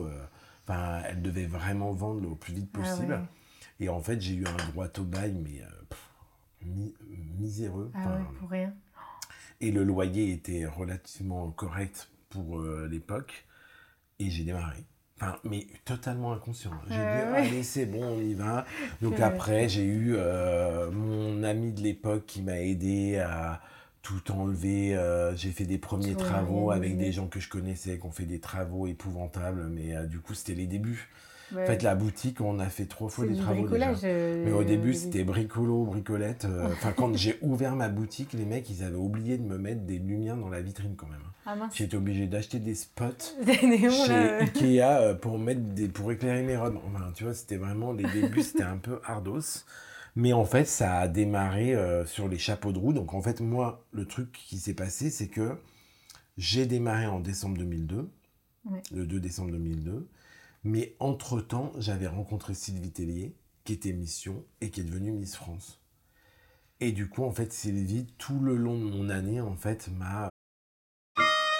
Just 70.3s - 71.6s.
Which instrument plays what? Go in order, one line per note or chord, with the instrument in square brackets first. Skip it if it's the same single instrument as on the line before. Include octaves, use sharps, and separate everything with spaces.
[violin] D#5 [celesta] D6 F6 C7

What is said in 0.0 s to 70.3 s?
Euh, enfin, elle devait vraiment vendre le plus vite ah possible. Et en fait, j'ai eu un droit au bail, mais euh, miséreux. Ah pour rien. Et le loyer était relativement correct pour euh, l'époque. Et j'ai démarré. Enfin, mais totalement inconscient. J'ai dit, allez, c'est bon, on y va. Donc après, j'ai eu euh, mon ami de l'époque qui m'a aidé à tout enlever. Euh, j'ai fait des premiers travaux avec des gens que je connaissais, qui ont fait des travaux épouvantables, mais du coup, c'était les débuts. En fait, la boutique, on a fait trois fois des travaux déjà. Euh, Mais au début, c'était bricolo, bricolette. Euh, enfin, quand j'ai ouvert ma boutique, les mecs, ils avaient oublié de me mettre des lumières dans la vitrine quand même. Ah, J'étais obligé d'acheter des spots chez Ikea euh, pour mettre des, pour éclairer mes robes. Enfin, tu vois, c'était vraiment les débuts, c'était un peu hardos. Mais en fait, ça a démarré sur les chapeaux de roue. Donc en fait, moi, le truc qui s'est passé, c'est que j'ai démarré en décembre 2002, le 2 décembre 2002. Mais entre-temps, j'avais rencontré Sylvie Tellier, qui était Mission et qui est devenue Miss France. Et du coup, en fait, Sylvie, tout le long de mon année, en fait, m'a